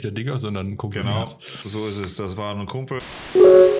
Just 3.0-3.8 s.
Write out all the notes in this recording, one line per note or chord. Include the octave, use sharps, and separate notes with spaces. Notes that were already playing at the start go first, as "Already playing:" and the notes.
F#4 G#4 C#5